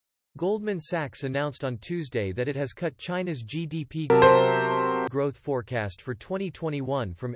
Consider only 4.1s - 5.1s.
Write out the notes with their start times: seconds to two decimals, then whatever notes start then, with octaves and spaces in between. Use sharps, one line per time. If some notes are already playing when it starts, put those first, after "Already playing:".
Already playing: C3 F#3 A#4 A5
4.22 C5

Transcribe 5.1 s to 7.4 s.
growth forecast for 2021 from